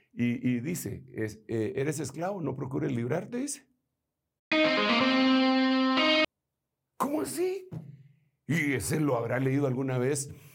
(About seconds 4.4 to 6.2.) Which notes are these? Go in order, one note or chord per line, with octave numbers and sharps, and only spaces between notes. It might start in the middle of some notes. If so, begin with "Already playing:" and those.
D#4
C4
G#3
A#3
C4
D#4